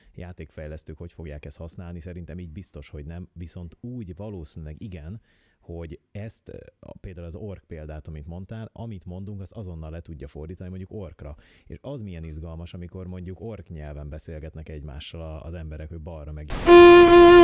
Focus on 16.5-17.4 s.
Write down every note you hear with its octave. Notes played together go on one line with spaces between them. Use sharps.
F4
F4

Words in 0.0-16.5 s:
játékfejlesztők hogy fogják ezt használni, szerintem így biztos, hogy nem, viszont úgy valószínűleg igen, hogy ezt, például az ork példát, amit mondtál, amit mondunk, az azonnal le tudja fordítani mondjuk orkra. És az milyen izgalmas, amikor mondjuk ork nyelven beszélgetnek egymással az emberek, hogy balra meg